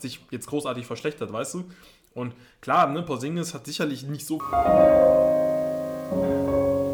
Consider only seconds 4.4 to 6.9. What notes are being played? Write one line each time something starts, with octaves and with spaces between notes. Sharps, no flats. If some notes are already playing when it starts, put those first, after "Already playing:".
Already playing: C#3 C#6 D#6
F5
D#3 F#3 C4 D#5
C#5
C5
C5
F#2 C#3 F#3 C#5
C#5